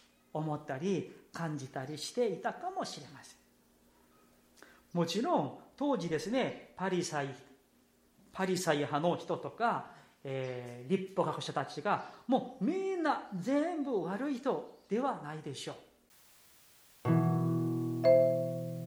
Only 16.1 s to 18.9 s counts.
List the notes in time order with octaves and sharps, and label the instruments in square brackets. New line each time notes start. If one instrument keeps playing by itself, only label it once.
[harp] B2 E3
[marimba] C5 E5